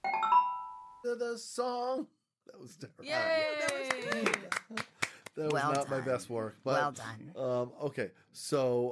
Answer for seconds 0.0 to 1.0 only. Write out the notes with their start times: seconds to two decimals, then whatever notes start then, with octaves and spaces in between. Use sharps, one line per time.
0.04 G5
0.14 A5
0.23 E6
0.32 B5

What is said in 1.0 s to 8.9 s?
of the song. That was terrible. Yay! That was Well not my best work. But, well done. Um, okay, so